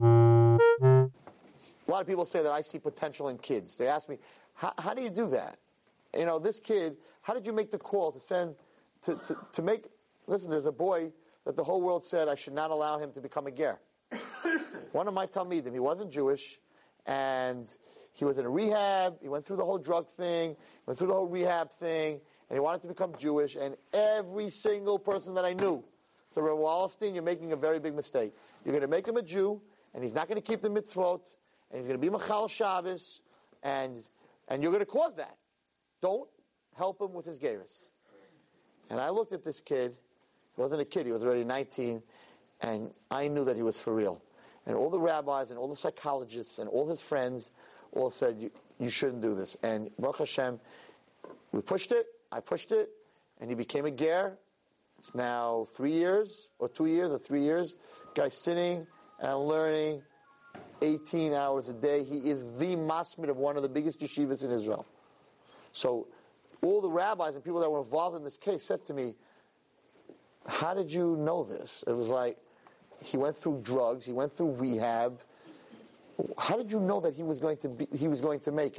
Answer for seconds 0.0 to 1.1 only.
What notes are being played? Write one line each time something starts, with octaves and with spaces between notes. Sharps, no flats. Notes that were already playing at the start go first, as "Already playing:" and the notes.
A#2
A#4
C3